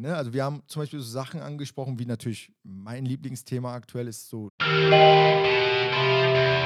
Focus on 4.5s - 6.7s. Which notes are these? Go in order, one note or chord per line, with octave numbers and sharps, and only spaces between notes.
D#3 E3 C4 G4 F6
F4 B4 D#5 G5 F#7
B2
C3 F3 B5
E2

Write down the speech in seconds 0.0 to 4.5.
Ne? Also wir haben zum Beispiel so Sachen angesprochen, wie natürlich mein Lieblingsthema aktuell ist so